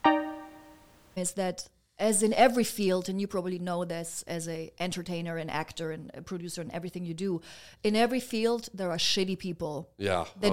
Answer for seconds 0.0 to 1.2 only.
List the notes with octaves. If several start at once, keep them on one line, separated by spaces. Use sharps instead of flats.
D#4 D5 G5 A#5